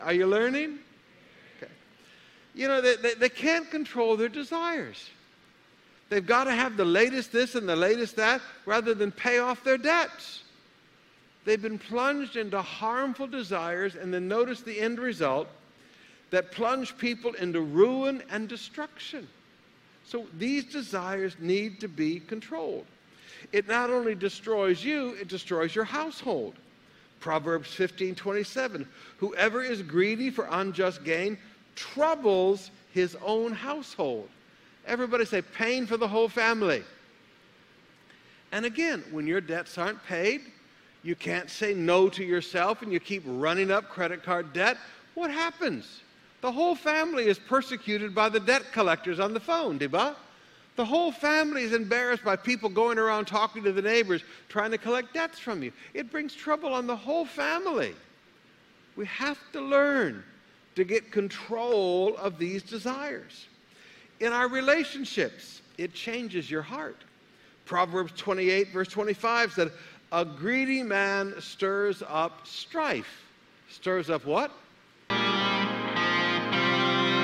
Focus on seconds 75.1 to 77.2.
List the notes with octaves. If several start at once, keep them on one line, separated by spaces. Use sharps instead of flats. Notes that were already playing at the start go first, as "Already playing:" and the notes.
Already playing: A#2 G3 G#3 D4 F4
A#2 G#3 C4 D#4
F3
C3 F3 G3 C4 F4